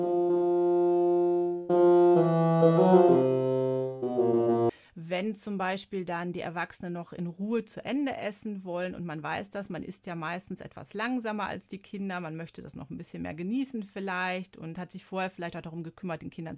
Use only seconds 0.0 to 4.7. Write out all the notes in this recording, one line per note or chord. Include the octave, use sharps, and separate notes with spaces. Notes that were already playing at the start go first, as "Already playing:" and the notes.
Already playing: F3
F3
F3
E3
E3
F#3
F3
C3
B2
A#2
A#2
A#2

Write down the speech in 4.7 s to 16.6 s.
wenn zum Beispiel dann die Erwachsenen noch in Ruhe zu Ende essen wollen und man weiß das, man isst ja meistens etwas langsamer als die Kinder, man möchte das noch ein bisschen mehr genießen vielleicht und hat sich vorher vielleicht auch darum gekümmert, den Kindern